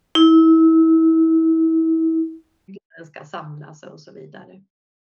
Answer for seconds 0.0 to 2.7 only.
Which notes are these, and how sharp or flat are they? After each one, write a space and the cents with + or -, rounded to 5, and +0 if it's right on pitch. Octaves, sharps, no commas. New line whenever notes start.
E4 -30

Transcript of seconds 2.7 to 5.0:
när den ska samla sig och så vidare.